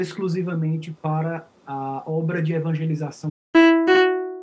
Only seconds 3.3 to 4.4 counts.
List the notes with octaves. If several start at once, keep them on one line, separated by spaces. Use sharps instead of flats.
E4
F#4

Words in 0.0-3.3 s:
exclusivamente para a obra de evangelização